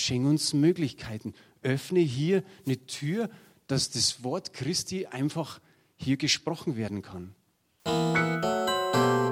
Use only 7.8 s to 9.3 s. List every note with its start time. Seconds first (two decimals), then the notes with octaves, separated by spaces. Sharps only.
7.86 E3 A#3 B3
8.15 E5 D#6 F#6 B6 C#7
8.43 F#3 A3
8.67 C5 B5
8.93 B2 A3 A#3 G4 B4 C5 G5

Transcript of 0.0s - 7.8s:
schenk uns Möglichkeiten. Öffne hier eine Tür, dass das Wort Christi einfach hier gesprochen werden kann.